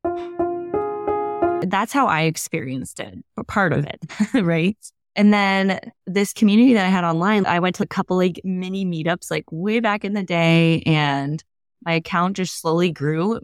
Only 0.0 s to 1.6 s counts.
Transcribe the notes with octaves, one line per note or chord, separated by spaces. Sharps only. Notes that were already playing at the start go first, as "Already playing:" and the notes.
F4
F4
G#4
G#4
F4